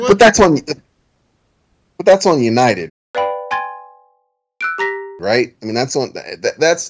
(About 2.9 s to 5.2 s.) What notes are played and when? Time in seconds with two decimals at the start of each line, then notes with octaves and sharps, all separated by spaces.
3.15 B4 D5 F5 G5 B5
3.51 G5 G#5 C6 G#6 A6
4.61 E6 F#6 D7
4.78 G4 A#5 A#6 B6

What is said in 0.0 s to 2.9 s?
what? But that's on. But that's on United,